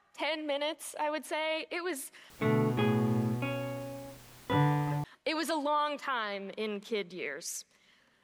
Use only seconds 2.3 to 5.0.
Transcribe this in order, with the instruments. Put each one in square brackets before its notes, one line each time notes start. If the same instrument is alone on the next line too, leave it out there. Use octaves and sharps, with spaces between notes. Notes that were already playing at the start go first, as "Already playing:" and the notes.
[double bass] B2 [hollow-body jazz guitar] D3 A3
[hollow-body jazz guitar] A2 G#4
C#4
[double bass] D3 [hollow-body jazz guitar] B4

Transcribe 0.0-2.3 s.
10 minutes, I would say. It was,